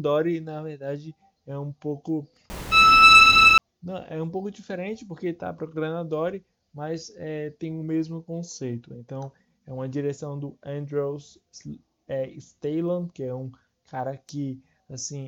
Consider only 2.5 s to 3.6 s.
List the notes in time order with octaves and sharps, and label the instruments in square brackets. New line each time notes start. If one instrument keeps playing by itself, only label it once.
[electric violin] E6